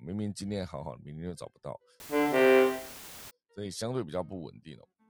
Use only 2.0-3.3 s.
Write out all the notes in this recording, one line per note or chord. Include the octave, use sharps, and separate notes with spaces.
D3
C3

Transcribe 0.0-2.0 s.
明明今天好好，明天又找不到，